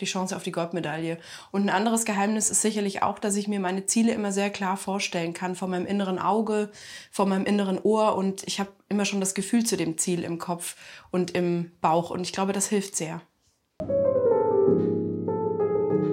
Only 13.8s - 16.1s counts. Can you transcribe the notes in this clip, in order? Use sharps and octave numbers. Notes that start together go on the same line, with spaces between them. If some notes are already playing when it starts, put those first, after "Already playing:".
Already playing: G2 E3 G#3 C#4 D#5 E5
C#5
C5
B4
A#4
A4
G#4
G4
G#2 F3 A#3 C#4 G#4
A4
G#4
G#4
A4
D#3 F#3 G#4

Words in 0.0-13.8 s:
die Chance auf die Goldmedaille. Und ein anderes Geheimnis ist sicherlich auch, dass ich mir meine Ziele immer sehr klar vorstellen kann, vor meinem inneren Auge, vor meinem inneren Ohr und ich habe immer schon das Gefühl zu dem Ziel im Kopf und im Bauch und ich glaube, das hilft sehr.